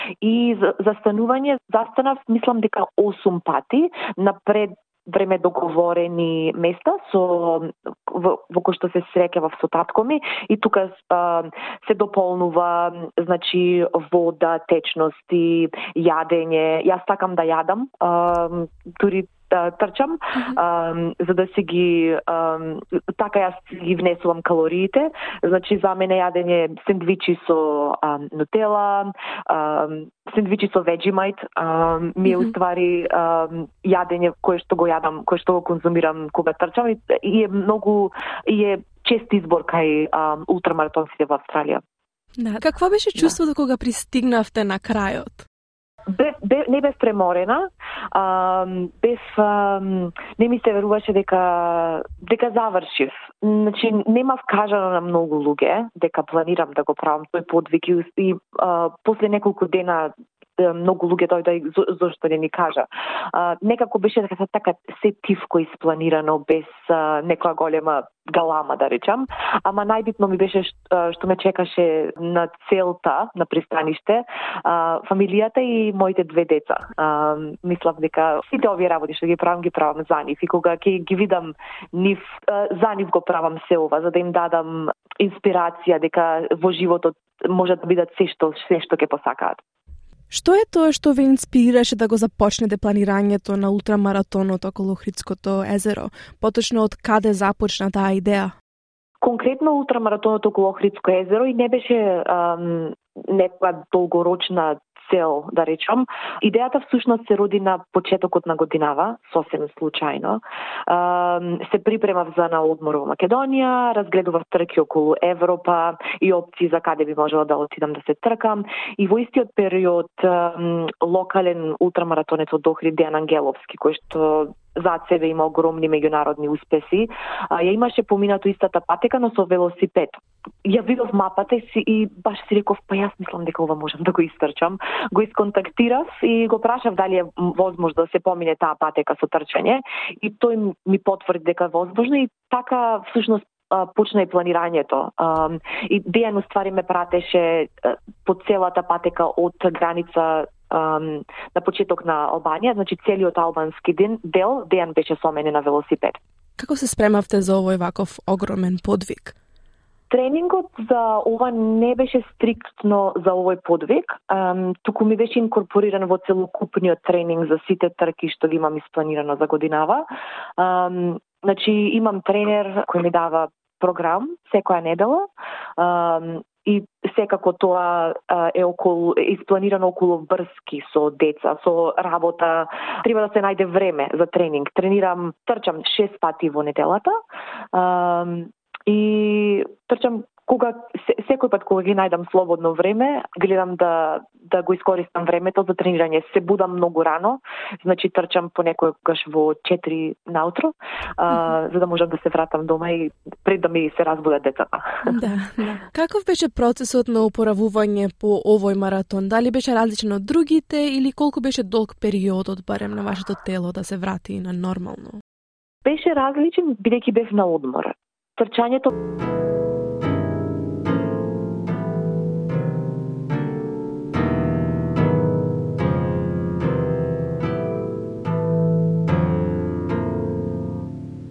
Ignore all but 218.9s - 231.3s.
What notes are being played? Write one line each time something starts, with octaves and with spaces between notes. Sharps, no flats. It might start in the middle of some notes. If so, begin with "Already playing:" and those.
Already playing: D2 D3 F3 G#3
B2 G#3 B3 E4
G2 D#3 G#3 C#4 E4
A2 F3 A#3 C#4 F4
A2 E3 G3 B3
C3 D#3 F#3
D3 G3 A#3 D4 F#4
E2 B2 G3 A#3 D#4
G#2 D#3 F#3 B3 E4
F2 C#3 F3 G#3
E2 C3 D#3 G3 C4
A2 F#3 B3 E4 G4
A2 E3 A3
F2 D3 F#3
A2 F3 A#3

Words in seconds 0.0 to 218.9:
и застанување. Застанав, мислам дека 8 пати напред време договорени места со во, во кој што се среќавав со татко ми и тука а, се дополнува значи вода, течности, јадење. Јас сакам да јадам, а, да трчам, а, за да си ги а, така јас ги внесувам калориите. Значи за мене јадење сендвичи со а, нутела, а, сендвичи со Vegemite, а, ми е mm -hmm. уствари а, јадење кое што го јадам, кое што го конзумирам кога трчам и, и е многу и е чест избор кај а, ултрамаратонците во Австралија. Да. Какво беше да. чувството да. кога пристигнавте на крајот? Бе, бе, не бев преморена, а, бев, а, не ми се веруваше дека, дека завршив. Значи, нема вкажано на многу луѓе дека планирам да го правам тој подвиг и, и а, после неколку дена многу луѓе дојде и зошто не ми кажа. А, некако беше дека така се тивко испланирано без а, некоја голема галама да речам, ама најбитно ми беше што, што ме чекаше на целта на пристаниште, а, фамилијата и моите две деца. А, мислам дека сите овие работи што ги правам ги правам за нив и кога ќе ги видам нив за нив го правам се ова за да им дадам инспирација дека во животот може да бидат се што се што ќе посакаат. Што е тоа што ве инспирираше да го започнете планирањето на ултрамаратонот околу Хридското езеро? Поточно од каде започна таа идеја? Конкретно ултрамаратонот околу Охридско езеро и не беше ам, некоја долгорочна цел, да речам. Идејата всушност се роди на почетокот на годинава, сосем случајно. Се припремав за на одмор во Македонија, разгледував трки околу Европа и опции за каде би можела да отидам да се тркам. И во истиот период локален ултрамаратонец од Охрид Дејан Ангеловски, кој што зад себе има огромни меѓународни успеси. А, ја имаше поминато истата патека, но со велосипед. Ја видов мапата и, си, и баш си реков, па јас мислам дека ова можам да го истрчам. Го исконтактирав и го прашав дали е возможно да се помине таа патека со трчање и тој ми потврди дека е возможно и така всушност почна и планирањето. И Дејан уствари ме пратеше по целата патека од граница на почеток на Албанија, значи целиот албански ден, дел, Дејан беше со мене на велосипед. Како се спремавте за овој ваков огромен подвиг? Тренингот за ова не беше стриктно за овој подвиг, um, туку ми беше инкорпориран во целокупниот тренинг за сите трки што ги имам испланирано за годинава. Um, значи имам тренер кој ми дава програм секоја недела. Um, и секако тоа е околу испланирано околу врски со деца, со работа. Треба да се најде време за тренинг. Тренирам, трчам шест пати во неделата. и трчам кога секој пат кога ги најдам слободно време, гледам да да го искористам времето за тренирање. Се будам многу рано, значи трчам понекогаш во 4 наутро, а, за да можам да се вратам дома и пред да ми се разбудат децата. Да, да. Каков беше процесот на опоравување по овој маратон? Дали беше различен од другите или колку беше долг периодот барем на вашето тело да се врати на нормално? Беше различен бидејќи бев на одмор. Трчањето